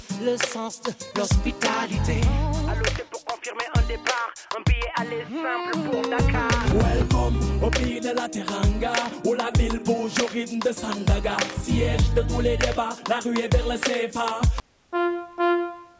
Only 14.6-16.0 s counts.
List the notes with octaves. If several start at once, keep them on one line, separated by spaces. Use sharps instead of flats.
F4
F4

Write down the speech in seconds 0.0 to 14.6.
le sens de l'hospitalité. Un départ, un billet aller simple pour Dakar. Welcome au pays de la Teranga, où la ville bouge au rythme de Sandaga. Siège de tous les débats, la rue est vers le CFA,